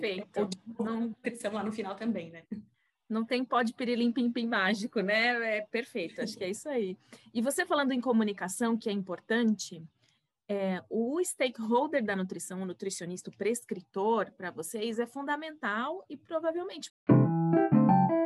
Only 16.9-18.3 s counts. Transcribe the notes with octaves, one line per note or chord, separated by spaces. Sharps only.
C3 E3 G3 A3 D4
E3
E4 G4
D3 A3 C4 D#4
C#2 F#3 G5 A5
E4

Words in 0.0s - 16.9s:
Perfeito. Não nutrição lá no final também, né? Não tem pode pirilim pim pim mágico, né? É perfeito, acho que é isso aí. E você falando em comunicação, que é importante, é, o stakeholder da nutrição, o nutricionista, o prescritor, para vocês é fundamental e provavelmente